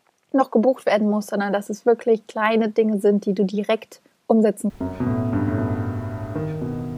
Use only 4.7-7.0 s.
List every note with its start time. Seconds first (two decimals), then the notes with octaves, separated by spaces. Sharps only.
4.80 F#2
5.00 B2
5.06 A2
5.33 G2
5.48 A2
5.58 B2
6.35 D#3
6.61 B2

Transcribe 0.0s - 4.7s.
noch gebucht werden muss, sondern dass es wirklich kleine Dinge sind, die du direkt umsetzen